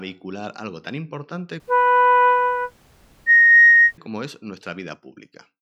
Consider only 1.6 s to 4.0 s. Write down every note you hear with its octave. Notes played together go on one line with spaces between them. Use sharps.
B4
A#6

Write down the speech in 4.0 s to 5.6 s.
como es nuestra vida pública.